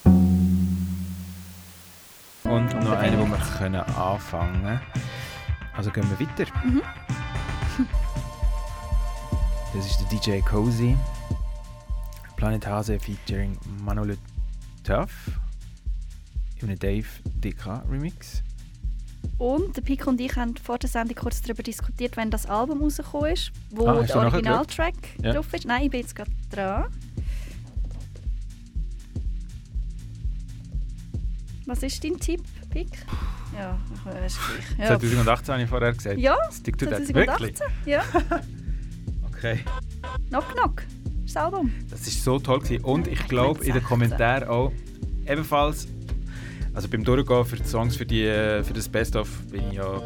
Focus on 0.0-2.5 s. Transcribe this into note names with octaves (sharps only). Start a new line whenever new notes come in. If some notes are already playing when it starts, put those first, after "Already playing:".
F2 F#3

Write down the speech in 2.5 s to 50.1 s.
Mhm, und noch einen, wo wir können anfangen Also gehen wir weiter. Mhm. Das ist der DJ Cozy. Planet Hase featuring Manolo Tuff in einem Dave DK Remix. Und der Pico und ich haben vor der Sendung kurz darüber diskutiert, wenn das Album rausgekommen ist, wo Ah, der Originaltrack Ja. drauf ist. Nein, ich bin jetzt gerade dran. Was ist dein Tipp, Pick? Ja, ich weiß gleich. Ja. 2018 habe ich vorher gesagt. Ja, Stick to that. 2018. Wirklich? Ja, Okay. Knock Knock. Das Album. Das ist so toll gewesen. Und ich glaube in den Kommentaren auch ebenfalls, also beim Durchgehen für die Songs für, die, äh, für das Best-of bin ich ja